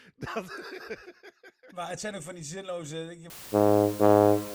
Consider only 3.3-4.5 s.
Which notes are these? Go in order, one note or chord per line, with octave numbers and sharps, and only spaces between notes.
G#2
G#2